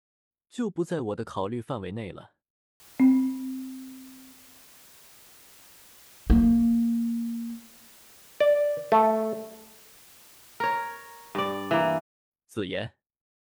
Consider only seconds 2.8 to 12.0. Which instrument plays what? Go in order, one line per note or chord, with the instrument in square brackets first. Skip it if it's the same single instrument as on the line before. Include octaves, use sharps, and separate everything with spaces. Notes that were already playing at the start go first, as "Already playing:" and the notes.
[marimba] C4
[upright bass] A#3
[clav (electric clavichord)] D5
A3
[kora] A#4 C#5
G2 D5
E3 A#3